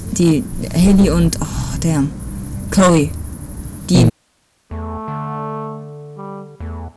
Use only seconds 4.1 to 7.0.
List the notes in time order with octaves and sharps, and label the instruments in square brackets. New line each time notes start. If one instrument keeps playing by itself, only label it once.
[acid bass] E2 [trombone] A3
[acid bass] D3
[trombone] G3
[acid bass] E2 [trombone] A3